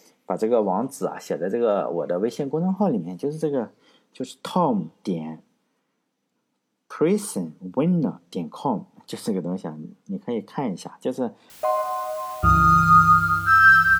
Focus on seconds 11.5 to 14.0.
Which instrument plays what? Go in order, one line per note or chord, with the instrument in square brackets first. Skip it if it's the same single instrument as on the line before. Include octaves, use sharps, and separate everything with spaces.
[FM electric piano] D#5 F#5 C6
[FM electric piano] C#2 G2 E3 [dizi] D#6 [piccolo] F6
[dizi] E6 [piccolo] G6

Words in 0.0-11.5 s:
把这个网址啊写在这个我的微信公众号里面，就是这个 就是 Tom 点 prisonwinner.com 就是这个东西啊，你可以看一下，就是